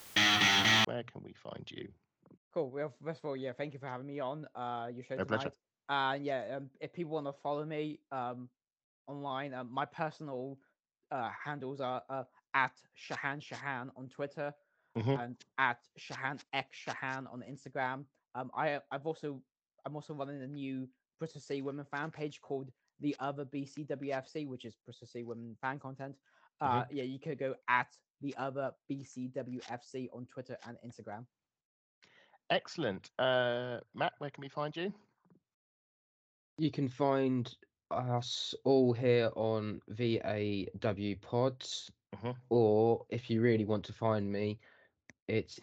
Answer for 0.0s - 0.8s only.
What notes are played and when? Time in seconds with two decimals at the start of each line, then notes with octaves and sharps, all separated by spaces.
0.17 G#2
0.41 G2
0.65 A2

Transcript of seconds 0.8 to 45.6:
Where can we find you? Cool. Well, first of all, yeah, thank you for having me on uh your show My pleasure. tonight. And yeah, um, if people want to follow me um online, um, my personal uh handles are uh, at Shahan Shahan on Twitter Mhm. and at Shahan X Shahan on Instagram. Um, I I've also I'm also running a new Bristol City Women fan page called the Other BCWFC, which is Bristol City Women fan content. Uh, yeah, you could go at the Other BCWFC on Twitter and Instagram. Excellent. Uh, Matt, where can we find you? You can find us all here on VAW Pods, Mhm. or if you really want to find me, it